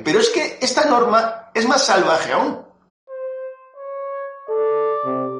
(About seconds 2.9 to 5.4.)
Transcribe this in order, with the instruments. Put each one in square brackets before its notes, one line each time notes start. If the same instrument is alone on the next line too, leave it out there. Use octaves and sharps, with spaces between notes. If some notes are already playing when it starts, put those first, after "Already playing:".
[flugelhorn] C5
C#5
[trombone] A4 [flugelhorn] D5
[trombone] C3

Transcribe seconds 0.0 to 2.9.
Pero es que esta norma es más salvaje aún,